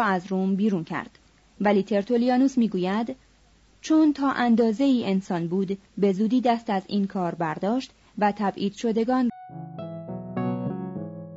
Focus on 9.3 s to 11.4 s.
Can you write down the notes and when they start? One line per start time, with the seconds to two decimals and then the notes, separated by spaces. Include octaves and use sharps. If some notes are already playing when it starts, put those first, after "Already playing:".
Already playing: F#5
9.49 C#2 C#3 E3
9.78 G#2 E3 E5
10.08 E2 B2 F#3
10.36 C#2 B2 F#3 C#5
10.67 C#2 C#3 F#3
10.96 G#2 E3